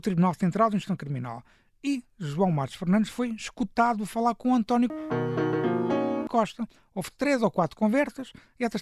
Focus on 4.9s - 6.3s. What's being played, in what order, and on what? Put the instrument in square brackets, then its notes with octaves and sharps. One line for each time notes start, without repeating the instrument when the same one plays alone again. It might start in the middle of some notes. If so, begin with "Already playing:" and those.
Already playing: [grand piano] D#4
[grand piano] B2 [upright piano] D#3
[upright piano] D#3 [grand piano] F#4
[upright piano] D#3
[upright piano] F3 [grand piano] A#3
[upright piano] C#4 [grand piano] D#4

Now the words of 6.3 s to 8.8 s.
Costa. Houve três ou quatro conversas e essas